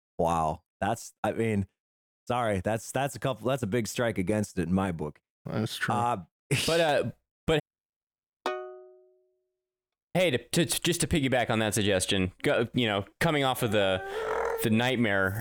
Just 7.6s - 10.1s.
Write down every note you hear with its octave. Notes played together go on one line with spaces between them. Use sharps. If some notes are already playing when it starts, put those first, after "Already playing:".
F#4 D#5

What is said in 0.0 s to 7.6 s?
wow. That's. I mean, sorry. That's that's a couple. That's a big strike against it in my book. that's true. Uh, But uh, but